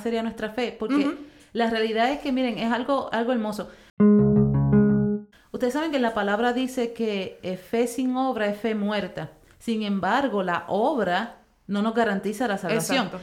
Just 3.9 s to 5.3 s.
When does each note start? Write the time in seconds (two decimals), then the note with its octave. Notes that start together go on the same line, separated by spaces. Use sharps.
4.00 G#3
4.19 C#2
4.36 C#2
4.54 C#3
4.73 G#3
4.89 C#2